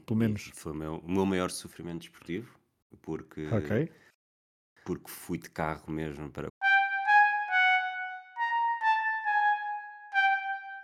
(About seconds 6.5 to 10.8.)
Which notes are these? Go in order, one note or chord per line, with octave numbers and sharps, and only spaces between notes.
G5
G#5
F#5
A#5
A5
G#5
G5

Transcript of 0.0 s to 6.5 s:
Pelo menos. Foi o meu, o meu maior sofrimento desportivo, porque, okay. porque fui de carro mesmo para.